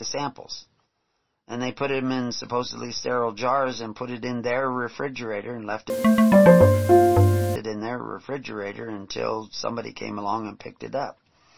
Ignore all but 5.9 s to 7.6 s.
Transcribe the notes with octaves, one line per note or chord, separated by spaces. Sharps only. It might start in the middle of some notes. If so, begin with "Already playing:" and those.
Already playing: C5
A3
A3
G3 D5
F3 C5
G2 C5
F4
G2